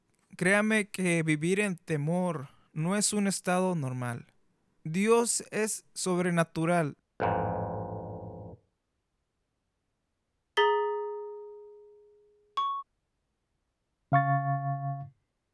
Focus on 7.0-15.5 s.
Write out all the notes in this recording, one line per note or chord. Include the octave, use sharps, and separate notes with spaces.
A1 F2 G#2
G#4 A#5 D#6 A6 B6 G7
C#6
C#3 F5 C#6 A6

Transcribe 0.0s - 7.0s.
Créame que vivir en temor no es un estado normal. Dios es sobrenatural.